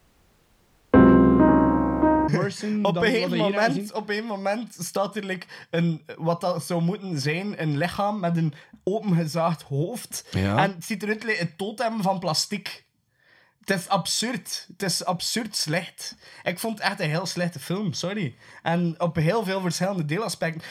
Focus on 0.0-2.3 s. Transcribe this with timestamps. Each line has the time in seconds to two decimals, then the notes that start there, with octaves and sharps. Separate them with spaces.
0.94 C#2 C3 F#3 C4
1.40 D#4
1.48 C#4
2.02 D#4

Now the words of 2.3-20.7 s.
worse Op dan een, wat gegeven we hier hebben moment, op een moment staat er like, een, wat dat zou moeten zijn, een lichaam met een opengezaagd hoofd. Ja. En het ziet eruit als een totem van plastic. Het is absurd. Het is absurd slecht. Ik vond het echt een heel slechte film, sorry. En op heel veel verschillende deelaspecten.